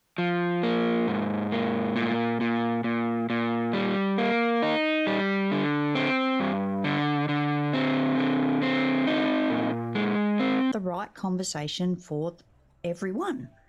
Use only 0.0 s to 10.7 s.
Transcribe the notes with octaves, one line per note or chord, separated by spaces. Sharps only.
F3
A#3
G#2
A#3
A#2
A#2
A#2
A#2
G3
A#3
D#4
G3
D3
C4
G2
D3
D3
C4
D3
C4
D#4
A#2
G#3
C4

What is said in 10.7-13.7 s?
the right conversation for everyone